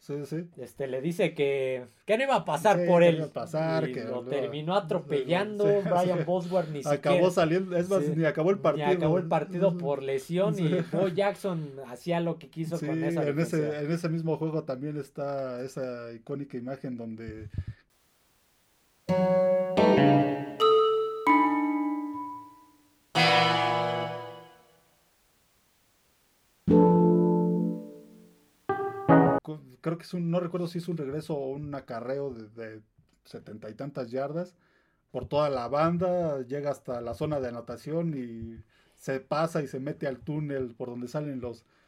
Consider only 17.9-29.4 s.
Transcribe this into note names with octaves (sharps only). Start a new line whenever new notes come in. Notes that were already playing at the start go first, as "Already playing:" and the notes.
F#3 C#5
G3 A3 D#4 B4
C#3 D4
A4 D#6 E6
D4 D#4 B5 C#7
A#2 E3 B3
F3 A3 D4 A4 B4
G4
E3 C#4 G#4 D#5 F#5 A#5